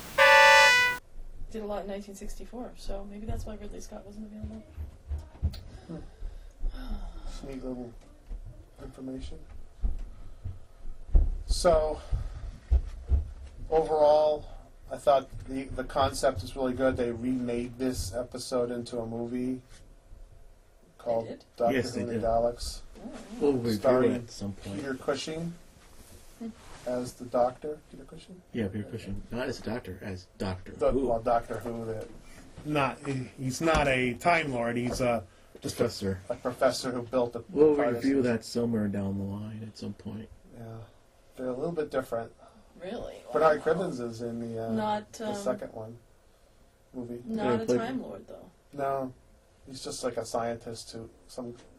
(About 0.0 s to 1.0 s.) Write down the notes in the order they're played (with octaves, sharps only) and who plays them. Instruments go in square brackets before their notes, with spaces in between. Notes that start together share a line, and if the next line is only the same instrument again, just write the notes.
[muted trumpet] B4 [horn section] C#5 D5 A5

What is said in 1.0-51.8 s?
He did a lot in 1964. So maybe that's why Ridley Scott wasn't available. Just neat little information. So, overall, I thought the the concept is really good. They remade this episode into a movie called did? Doctor Yes, Who they and the did. Daleks. We'll review Starring at some point. Peter Cushing as the Doctor. Peter Cushing. Yeah, Peter Cushing, not as a doctor, as Doctor The, Who. well, Doctor Who. That not he's not a Time Lord. He's a just a, Professor. a professor who built the. We'll TARDIS. review that somewhere down the line at some point. Yeah, they're a little bit different. Really? Bernard Wow. Cribbins is in the uh, Not the um, second one movie. not Yeah, a played- Time Lord though. No, he's just like a scientist who some